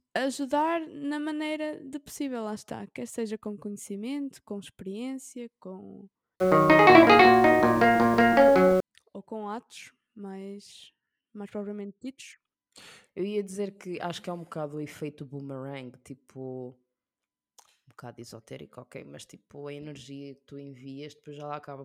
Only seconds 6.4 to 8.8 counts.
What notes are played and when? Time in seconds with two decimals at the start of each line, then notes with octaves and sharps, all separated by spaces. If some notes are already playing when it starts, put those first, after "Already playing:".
Already playing: F#3
6.52 D#3
6.70 D#4
6.79 G#4
6.87 A#2 F#4
6.95 E4
7.07 A#3 G#4
7.19 F#4
7.25 A#2
7.44 D#4
7.63 A#2
7.81 A#3
8.00 A#2
8.18 A#3
8.37 C#4
8.56 F#3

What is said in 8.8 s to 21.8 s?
ou com atos mais, mais propriamente ditos. Eu ia dizer que acho que é um bocado o efeito boomerang, tipo. Um bocado esotérico, ok, mas tipo a energia que tu envias depois já lá acaba